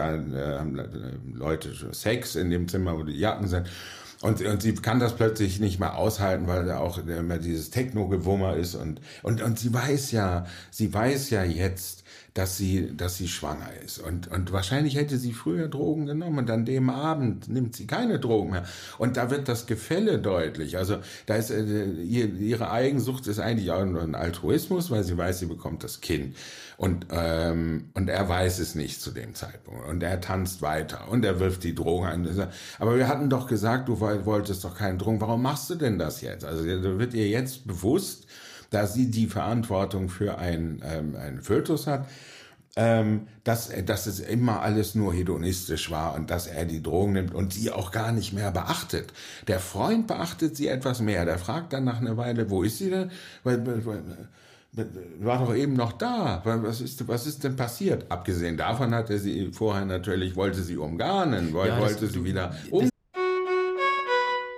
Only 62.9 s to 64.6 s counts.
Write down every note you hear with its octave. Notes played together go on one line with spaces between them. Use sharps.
F#4
F#4
C#5
B4